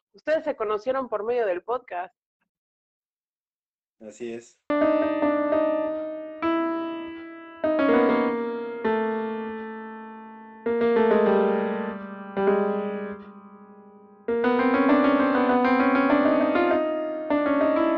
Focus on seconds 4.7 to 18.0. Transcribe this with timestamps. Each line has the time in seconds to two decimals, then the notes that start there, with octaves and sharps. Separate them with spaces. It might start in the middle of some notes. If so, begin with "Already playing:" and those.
Already playing: D4
4.81 D#4
5.02 D#4
5.22 D4
5.52 D#4
6.42 E4
7.64 D#4
7.79 C#4
7.89 A#3
7.93 B3
8.09 A#3
8.84 A3
10.66 A#3
10.81 A#3
10.96 A3
11.11 G#3
11.26 G3
12.37 G3
12.47 G#3
14.28 A#3
14.44 B3
14.59 C4
14.74 C#4
14.89 D4
15.04 C#4
15.20 C4
15.35 B3
15.49 B3
15.64 C4
15.80 C#4
15.95 C#4
16.10 D4
16.25 D#4
16.41 D#4
16.55 F4
16.71 D#4
17.30 D4
17.46 C#4
17.61 D#4
17.76 E4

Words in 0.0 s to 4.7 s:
ustedes se conocieron por medio del podcast. Así es.